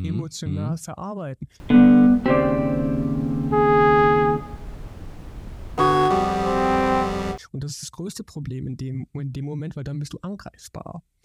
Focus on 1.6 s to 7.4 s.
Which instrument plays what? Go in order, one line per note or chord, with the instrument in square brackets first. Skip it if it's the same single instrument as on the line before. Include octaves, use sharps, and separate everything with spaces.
[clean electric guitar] D3 [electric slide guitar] G3 B3
[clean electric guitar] D#2 C#3 C4 [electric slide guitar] G4 C5 D5
[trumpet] G#4
[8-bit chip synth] G1 D3 G#6 [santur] B3 F#4
[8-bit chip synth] F2 G3 [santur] G4
[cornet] C4